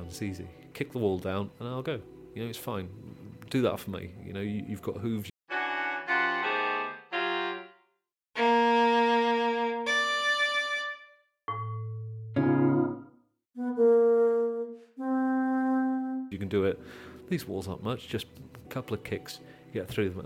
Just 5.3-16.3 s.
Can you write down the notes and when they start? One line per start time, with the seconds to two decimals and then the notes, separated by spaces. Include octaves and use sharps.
5.50 E3 C#4 D4 F#4
6.08 F#2 F4 G4 C5 F#5
6.42 D#3 A3 B3 G4 G#4 C5
7.12 F#3 F4 G4
8.36 A#3
9.86 D5
11.48 A2
12.36 C#3 B3 C#4 D#4 F4
13.56 B3
13.76 A#3
14.98 C4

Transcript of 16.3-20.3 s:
You can do it. These walls aren't much, just a couple of kicks, you get through them.